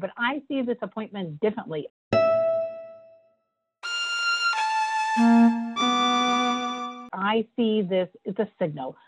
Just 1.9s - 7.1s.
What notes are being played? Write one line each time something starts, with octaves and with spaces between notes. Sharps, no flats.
E5
F6
A5
A#3
B3 D6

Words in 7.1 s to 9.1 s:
I see this as a signal.